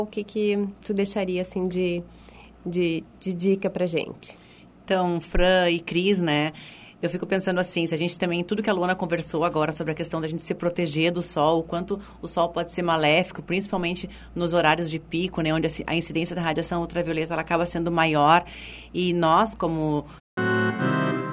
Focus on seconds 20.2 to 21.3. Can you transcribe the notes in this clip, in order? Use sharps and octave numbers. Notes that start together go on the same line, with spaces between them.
A2 F#3 C4 F#4
C3 D#3 G3 C4 E4